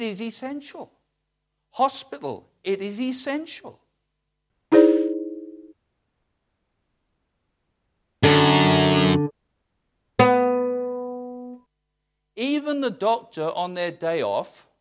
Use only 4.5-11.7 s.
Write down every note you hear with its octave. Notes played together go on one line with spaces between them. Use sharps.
D#4 E4 G#4 C5 D5
F#2 D3
B3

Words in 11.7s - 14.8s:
Even the doctor on their day off,